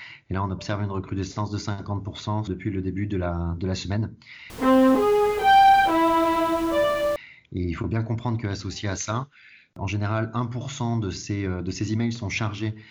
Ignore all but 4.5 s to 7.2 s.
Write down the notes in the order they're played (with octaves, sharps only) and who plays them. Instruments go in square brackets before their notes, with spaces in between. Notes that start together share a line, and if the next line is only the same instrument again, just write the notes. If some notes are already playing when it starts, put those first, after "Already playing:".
[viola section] C4
G#4
G5
E4
D5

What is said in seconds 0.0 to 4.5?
Et là, on observe une recrudescence de 50% depuis le début de la, de la semaine.